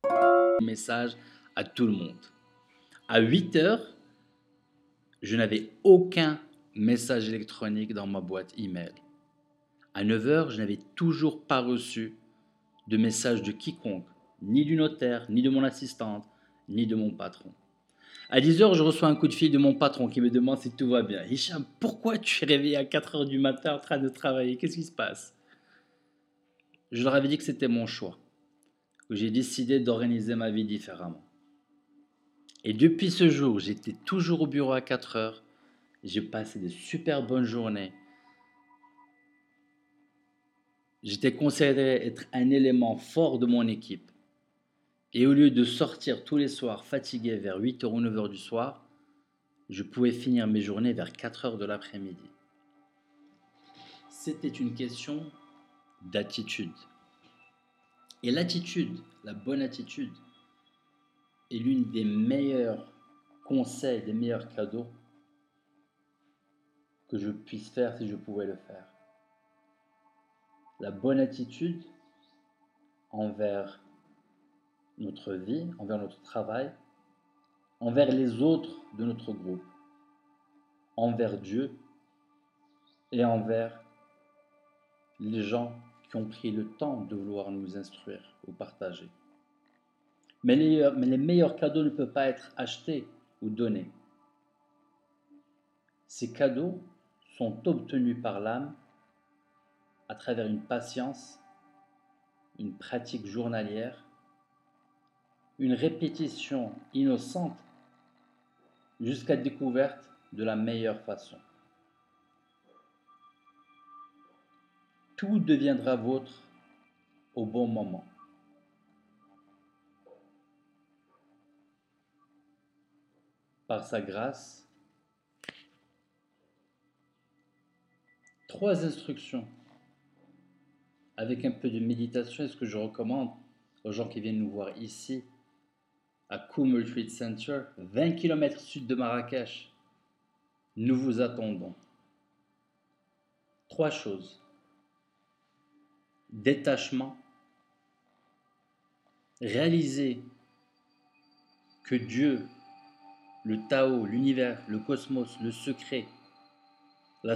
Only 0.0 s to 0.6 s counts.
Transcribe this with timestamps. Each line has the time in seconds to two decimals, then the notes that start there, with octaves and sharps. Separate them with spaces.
0.04 C#5
0.10 F4
0.16 E5
0.22 F5